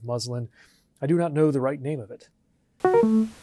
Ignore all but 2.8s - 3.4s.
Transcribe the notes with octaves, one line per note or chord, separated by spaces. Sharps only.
F#4
A#4
A3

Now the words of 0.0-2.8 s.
muslin, I do not know the right name of it.